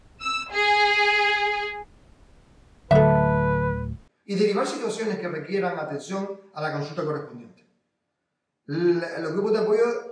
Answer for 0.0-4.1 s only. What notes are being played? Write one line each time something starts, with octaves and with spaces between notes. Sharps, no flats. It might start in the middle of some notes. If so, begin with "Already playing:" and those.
E6
G#4
D1 D3 F#3 A3 A4 B4 E5